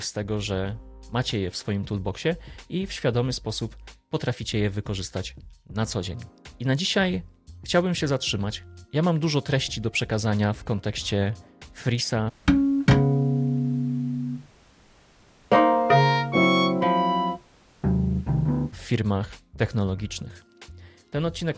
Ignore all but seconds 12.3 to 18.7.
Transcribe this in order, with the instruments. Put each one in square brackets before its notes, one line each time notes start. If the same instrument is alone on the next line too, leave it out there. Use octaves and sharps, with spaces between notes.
[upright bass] C#4
C#3 B3
[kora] A#3 D#4 [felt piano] C5 A#5 C6
[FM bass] C#3 [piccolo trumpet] A#4
[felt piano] F#3 C4 E4 [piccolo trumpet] C#6
[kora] F3 [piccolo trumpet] B5
[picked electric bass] D#2 C3 F#3 G#3
B1 C3 D#3
D2 B3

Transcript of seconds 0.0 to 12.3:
z tego, że macie je w swoim toolboxie i w świadomy sposób potraficie je wykorzystać na co dzień. I na dzisiaj chciałbym się zatrzymać. Ja mam dużo treści do przekazania w kontekście Freesa